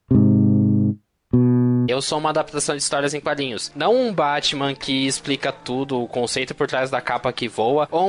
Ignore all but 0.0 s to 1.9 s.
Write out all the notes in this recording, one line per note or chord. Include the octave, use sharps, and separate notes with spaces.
G#2 C3
B2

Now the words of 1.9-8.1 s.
Eu sou uma adaptação de histórias em quadrinhos. Não um Batman que explica tudo, o conceito por trás da capa que voa, ou